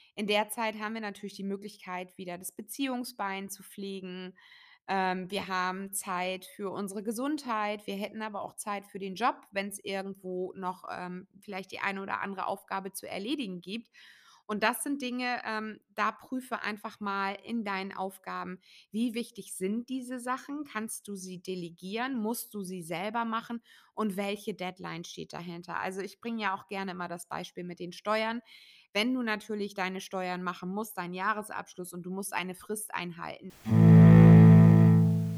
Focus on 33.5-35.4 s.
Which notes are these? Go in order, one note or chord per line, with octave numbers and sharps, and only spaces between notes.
A2 E3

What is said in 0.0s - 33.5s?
in der Zeit haben wir natürlich die Möglichkeit, wieder das Beziehungsbein zu pflegen. Ähm, wir haben Zeit für unsere Gesundheit. Wir hätten aber auch Zeit für den Job, wenn's irgendwo noch, ähm, vielleicht die eine oder andere Aufgabe zu erledigen gibt. Und das sind Dinge, ähm, da prüfe einfach mal in deinen Aufgaben, wie wichtig sind diese Sachen? Kannst du sie delegieren? Musst du sie selber machen? Und welche Deadline steht dahinter? Also, ich bringe ja auch gerne immer das Beispiel mit den Steuern. Wenn du natürlich deine Steuern machen musst, deinen Jahresabschluss und du musst eine Frist einhalten,